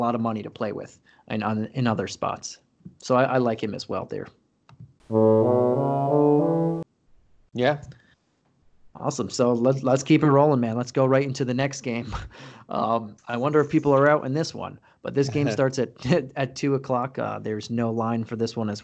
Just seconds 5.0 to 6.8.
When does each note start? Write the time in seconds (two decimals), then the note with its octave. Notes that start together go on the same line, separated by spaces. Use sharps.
5.11 A2
5.43 B2
5.75 C#3
6.09 D3
6.40 E3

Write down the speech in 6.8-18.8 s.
Yeah. Awesome. So let's let's keep it rolling, man. Let's go right into the next game. Um, I wonder if people are out in this one, but this game starts at at two o'clock. Uh, there's no line for this one as